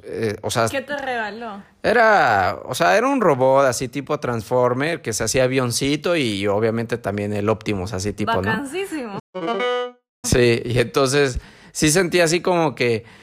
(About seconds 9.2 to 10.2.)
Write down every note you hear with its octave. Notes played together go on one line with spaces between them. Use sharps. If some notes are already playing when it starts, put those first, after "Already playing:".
F#3
E3
A#3
G3
B3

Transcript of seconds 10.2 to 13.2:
Sí, y entonces sí sentí así como que